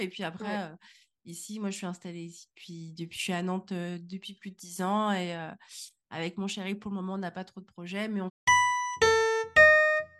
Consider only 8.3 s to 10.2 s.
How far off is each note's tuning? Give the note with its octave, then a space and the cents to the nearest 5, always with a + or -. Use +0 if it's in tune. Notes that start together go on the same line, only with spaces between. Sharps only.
B5 +0
A4 +25
D#5 -20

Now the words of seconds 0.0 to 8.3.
Et puis après, Ici, moi, je suis installée ici depuis, depuis je suis à Nantes euh, depuis plus de dix ans et euh, avec mon chéri, pour le moment, on n'a pas trop de projets, mais on ne